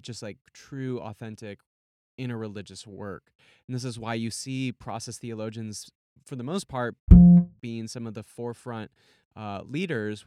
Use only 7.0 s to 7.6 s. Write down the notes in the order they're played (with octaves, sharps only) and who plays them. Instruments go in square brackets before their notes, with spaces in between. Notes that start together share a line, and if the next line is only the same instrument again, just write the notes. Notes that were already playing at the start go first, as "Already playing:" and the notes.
[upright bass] F3